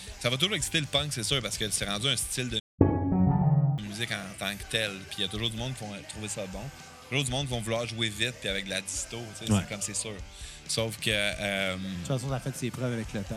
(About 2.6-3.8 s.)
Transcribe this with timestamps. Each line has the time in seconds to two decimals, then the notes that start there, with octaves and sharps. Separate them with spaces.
2.81 F#2 C#4
3.12 F#3
3.26 C#3 F3
3.41 D#3